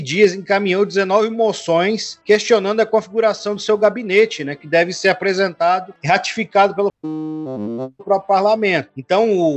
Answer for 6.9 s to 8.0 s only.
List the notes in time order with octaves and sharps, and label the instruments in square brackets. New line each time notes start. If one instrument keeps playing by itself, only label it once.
[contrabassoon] D#3
C3
G#2
A#2
C3